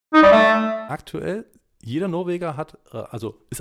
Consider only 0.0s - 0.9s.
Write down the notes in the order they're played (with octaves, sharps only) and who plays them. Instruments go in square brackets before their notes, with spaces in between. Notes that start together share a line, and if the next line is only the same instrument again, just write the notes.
[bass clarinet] D#4
G3
A3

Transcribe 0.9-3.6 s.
aktuell, jeder Norweger hat, äh, also ist